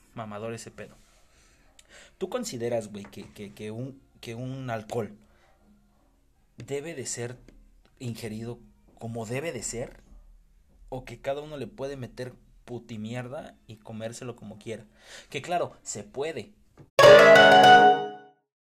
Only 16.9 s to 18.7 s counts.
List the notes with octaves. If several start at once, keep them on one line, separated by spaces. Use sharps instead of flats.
C#5
D#3 G#3 C#4 D5
E5
F#5
F#5
F#5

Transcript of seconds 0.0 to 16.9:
mamador ese pedo. ¿Tú consideras, güey, que, que, que, un, que un alcohol debe de ser ingerido como debe de ser? ¿O que cada uno le puede meter putimierda y comérselo como quiera? Que claro, se puede,